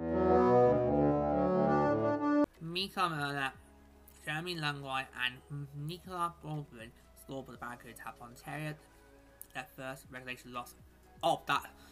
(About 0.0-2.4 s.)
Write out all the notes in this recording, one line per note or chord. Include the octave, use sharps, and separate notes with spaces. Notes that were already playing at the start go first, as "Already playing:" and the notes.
Already playing: E2
F#3
B3
B2
D2
D2
D3
D2
F#3
D2
D4
A2
D4
D4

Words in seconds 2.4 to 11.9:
Mika Jeremy Langlois, and Nikolay Goldobin scored for the Barracuda to have Ontario their first regulation loss of that